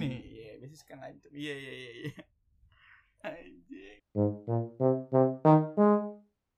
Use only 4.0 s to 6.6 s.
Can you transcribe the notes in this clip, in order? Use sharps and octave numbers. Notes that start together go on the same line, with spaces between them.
G#2
A#2
C3
C3
D#3
G#3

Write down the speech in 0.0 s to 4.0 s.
nih. Iya, biasanya suka ngancem. Iya iya iya iya. Anjing